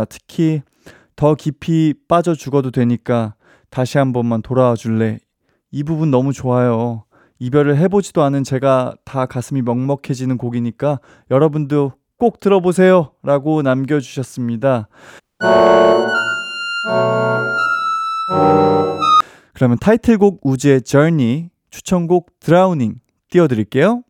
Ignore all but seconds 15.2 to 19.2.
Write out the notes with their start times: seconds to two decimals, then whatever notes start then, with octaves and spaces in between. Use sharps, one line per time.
15.41 A#2 F#3 A3 F#6
16.08 F#6
16.14 F6
16.85 B2 F#3 A3
17.57 E6
18.29 G2 D#3 F#3
19.01 D#6